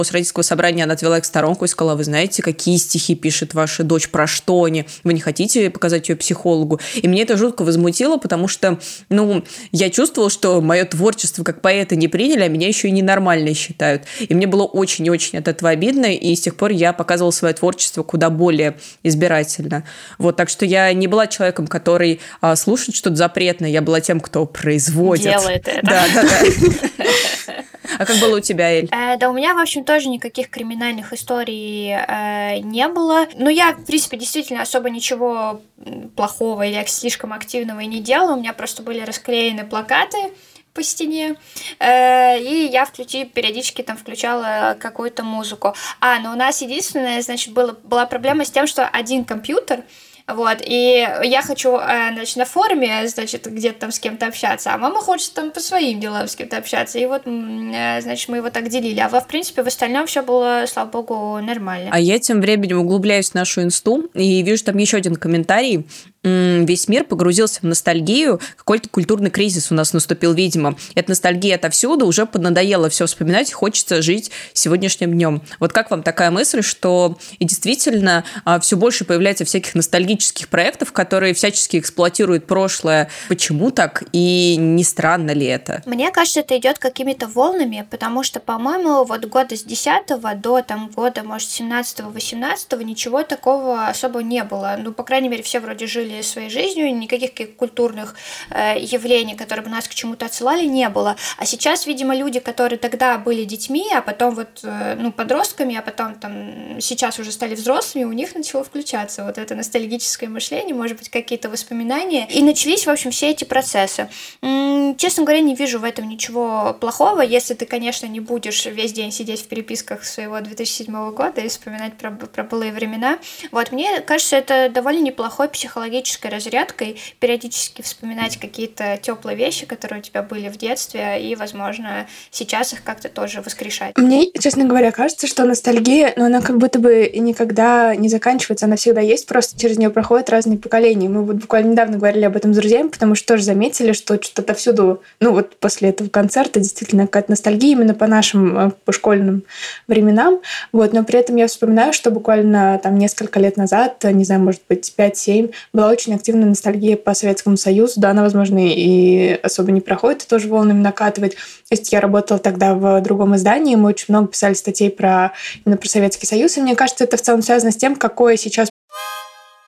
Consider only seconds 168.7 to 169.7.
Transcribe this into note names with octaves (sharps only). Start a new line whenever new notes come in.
C5 D#5 G#5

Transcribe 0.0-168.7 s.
После родительского собрания она отвела их в сторонку и сказала, вы знаете, какие стихи пишет ваша дочь, про что они? Вы не хотите показать ее психологу? И мне это жутко возмутило, потому что, ну, я чувствовала, что мое творчество как поэта не приняли, а меня еще и ненормально считают. И мне было очень-очень от этого обидно, и с тех пор я показывала свое творчество куда более избирательно. Вот, так что я не была человеком, который а, слушает что-то запретное, я была тем, кто производит. Делает это. Да, да, да. А как было у тебя, Эль? Э, да, у меня, в общем, тоже никаких криминальных историй э, не было. Но я, в принципе, действительно особо ничего плохого или слишком активного и не делала. У меня просто были расклеены плакаты по стене, э, и я включи, периодически там включала какую-то музыку. А, но у нас единственное, значит, было, была проблема с тем, что один компьютер, вот, и я хочу, э, значит, на форуме, значит, где-то там с кем-то общаться, а мама хочет там по своим делам с кем-то общаться, и вот, э, значит, мы его так делили. А, в принципе, в остальном все было, слава богу, нормально. А я тем временем углубляюсь в нашу инсту и вижу там еще один комментарий весь мир погрузился в ностальгию, какой-то культурный кризис у нас наступил, видимо. Эта ностальгия отовсюду, уже поднадоело все вспоминать, хочется жить сегодняшним днем. Вот как вам такая мысль, что и действительно а, все больше появляется всяких ностальгических проектов, которые всячески эксплуатируют прошлое. Почему так? И не странно ли это? Мне кажется, это идет какими-то волнами, потому что, по-моему, вот года с 10 до там года, может, 17-18 ничего такого особо не было. Ну, по крайней мере, все вроде жили жили своей жизнью, никаких культурных э, явлений, которые бы нас к чему-то отсылали, не было. А сейчас, видимо, люди, которые тогда были детьми, а потом вот, э, ну, подростками, а потом там сейчас уже стали взрослыми, у них начало включаться вот это ностальгическое мышление, может быть, какие-то воспоминания. И начались, в общем, все эти процессы. Честно говоря, не вижу в этом ничего плохого, если ты, конечно, не будешь весь день сидеть в переписках своего 2007 года и вспоминать про, про былые времена. Вот, мне кажется, это довольно неплохой психологической разрядкой периодически вспоминать какие-то теплые вещи, которые у тебя были в детстве, и, возможно, сейчас их как-то тоже воскрешать. Мне, честно говоря, кажется, что ностальгия, но она как будто бы никогда не заканчивается, она всегда есть, просто через нее проходят разные поколения. Мы вот буквально недавно говорили об этом с друзьями, потому что тоже заметили, что что-то всюду, ну вот после этого концерта действительно какая-то ностальгия именно по нашим, э, по школьным временам. Вот, но при этом я вспоминаю, что буквально там несколько лет назад, не знаю, может быть, 5-7, была очень активная ностальгия по Советскому Союзу. Да, она, возможно, и особо не проходит, тоже волнами накатывать. То есть я работала тогда в другом издании, мы очень много писали статей про именно про Советский Союз, и мне кажется, это в целом связано с тем, какое сейчас